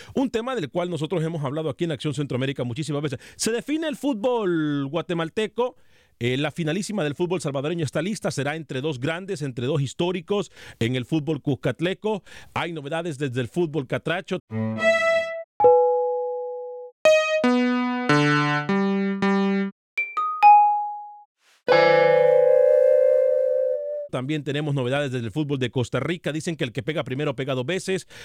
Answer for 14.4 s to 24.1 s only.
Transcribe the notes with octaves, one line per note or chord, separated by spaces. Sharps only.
A2
E5
B4 G#5
D#5
B3
D3
G3
G3
D7
D#6
G#5
B4 C5 D5 G#5